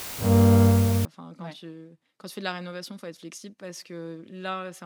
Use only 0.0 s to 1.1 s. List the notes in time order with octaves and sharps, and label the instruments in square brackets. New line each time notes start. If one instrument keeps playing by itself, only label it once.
[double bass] G2 A#3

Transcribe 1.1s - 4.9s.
Enfin, quand, Ouais. tu, quand tu fais de la rénovation, il faut être flexible parce que là, c'est